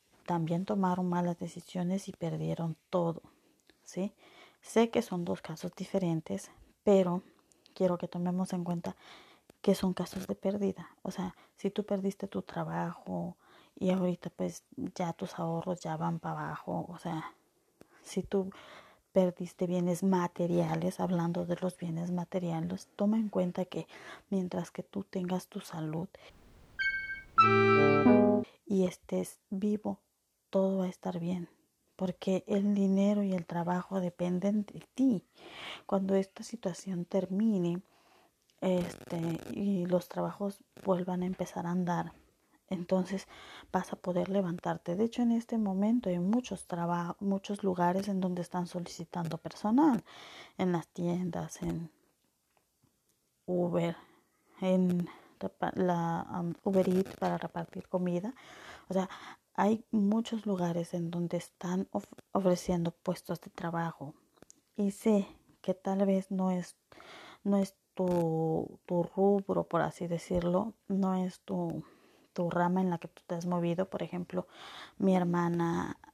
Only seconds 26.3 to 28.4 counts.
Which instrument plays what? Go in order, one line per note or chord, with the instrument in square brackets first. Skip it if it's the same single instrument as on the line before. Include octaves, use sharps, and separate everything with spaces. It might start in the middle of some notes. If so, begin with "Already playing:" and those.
[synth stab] G6 C#7
[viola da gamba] A2 G4 [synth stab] E6
[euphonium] D3
[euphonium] G#3 [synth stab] B3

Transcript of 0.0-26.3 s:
también tomaron malas decisiones y perdieron todo, ¿sí? Sé que son dos casos diferentes, pero quiero que tomemos en cuenta que son casos de pérdida. O sea, si tú perdiste tu trabajo y ahorita pues ya tus ahorros ya van para abajo, o sea, si tú perdiste bienes materiales, hablando de los bienes materiales, toma en cuenta que mientras que tú tengas tu salud